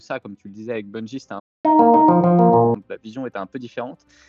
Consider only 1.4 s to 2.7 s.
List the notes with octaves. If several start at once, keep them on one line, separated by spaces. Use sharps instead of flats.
D#4
A#3
D#4
F3
F3
A#3
A#2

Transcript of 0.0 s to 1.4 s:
ça, comme tu le disais avec Bungie,